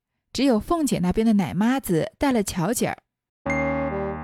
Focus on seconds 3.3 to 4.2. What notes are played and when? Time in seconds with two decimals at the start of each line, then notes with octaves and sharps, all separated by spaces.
3.46 D#2 C#4 C7
3.91 G3